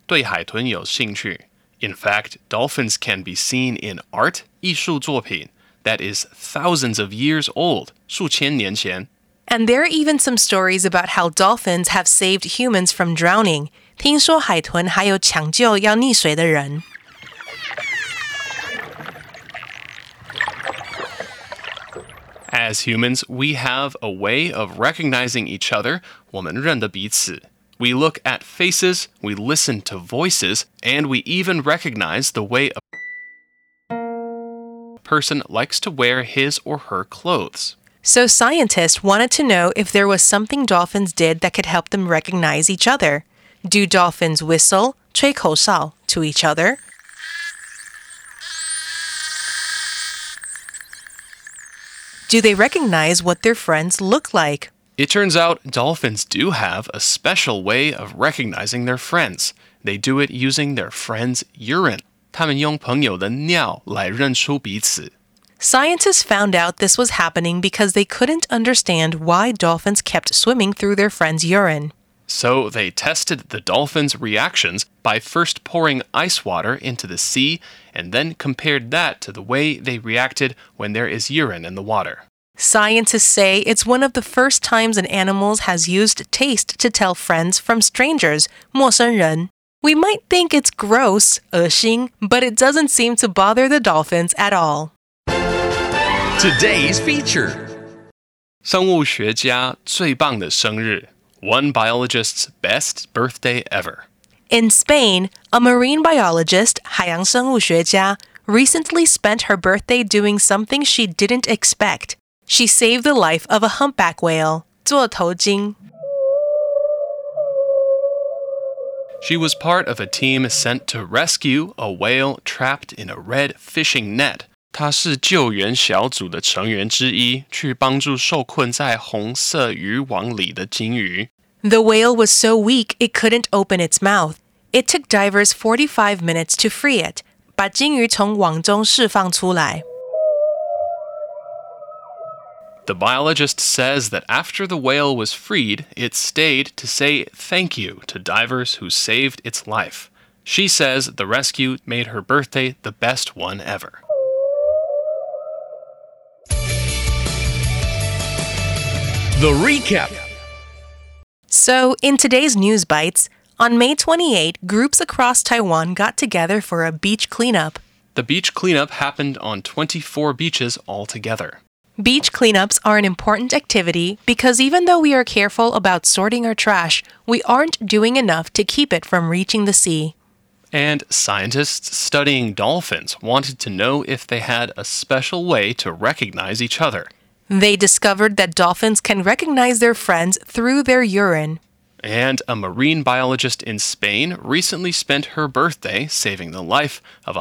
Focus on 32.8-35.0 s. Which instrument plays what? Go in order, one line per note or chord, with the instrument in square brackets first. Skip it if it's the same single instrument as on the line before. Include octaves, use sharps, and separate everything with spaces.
[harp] B6
A#3